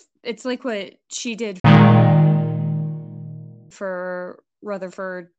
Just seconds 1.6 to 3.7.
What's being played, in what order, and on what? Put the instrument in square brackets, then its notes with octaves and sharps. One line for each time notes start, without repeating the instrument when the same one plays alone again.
[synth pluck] A#2 D#3 G#3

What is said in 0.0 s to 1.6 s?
it's like what she did